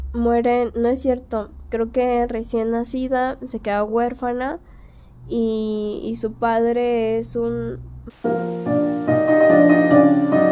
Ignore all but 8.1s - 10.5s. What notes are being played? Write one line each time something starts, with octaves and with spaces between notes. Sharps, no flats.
F3 A#3 A#4
A#2 D4 D5
A#2 D#4 D#5
D#4 D#5
D#5
F3 D4 D5
D#4 D#5
C#3 D4 D5
F#3 D#4 D#5